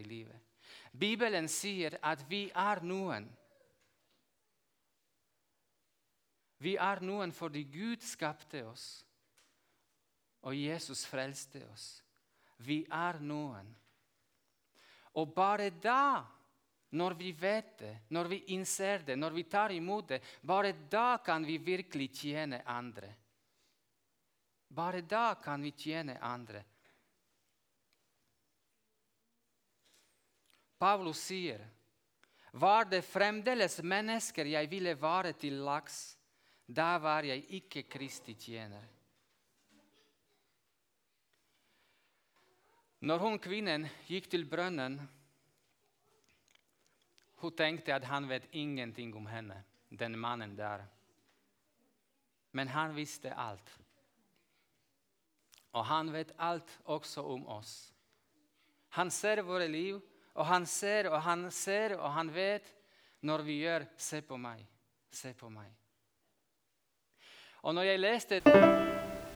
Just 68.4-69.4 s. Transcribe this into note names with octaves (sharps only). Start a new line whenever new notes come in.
D4
G3
E4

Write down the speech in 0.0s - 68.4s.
i livet. Bibelen sier at vi er noen. Vi er noen fordi Gud skapte oss, og Jesus frelste oss. Vi er noen. Og bare da, når vi vet det, når vi innser det, når vi tar imot det, bare da kan vi virkelig tjene andre. Bare da kan vi tjene andre. Paulus sier, 'Var det fremdeles mennesker jeg ville være til laks, da var jeg ikke Kristi tjener.' Når hun kvinnen gikk til brønnen, Hun tenkte at han vet ingenting om henne, den mannen der. Men han visste alt. Og han vet alt også om oss. Han ser våre liv, og han ser og han ser og han vet når vi gjør 'se på meg', 'se på meg'. Og når jeg leste